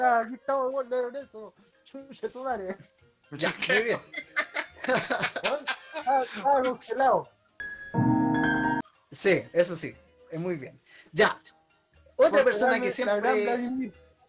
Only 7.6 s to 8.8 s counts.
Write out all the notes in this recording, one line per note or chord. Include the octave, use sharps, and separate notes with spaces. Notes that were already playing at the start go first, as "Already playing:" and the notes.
Already playing: G#6
C3 D#3 A#3
G#6
G6
G6
A#5